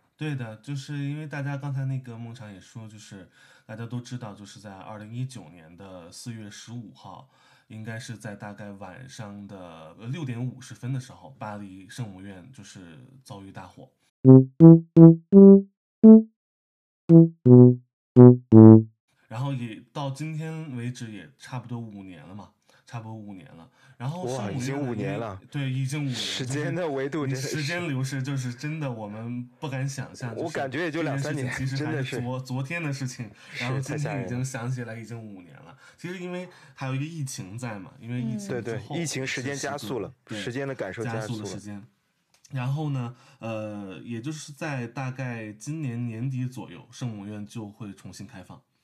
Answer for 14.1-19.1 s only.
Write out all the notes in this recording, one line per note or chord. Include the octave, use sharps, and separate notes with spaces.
C3
E3
E3
G3
A3
E3
B2
B2
A2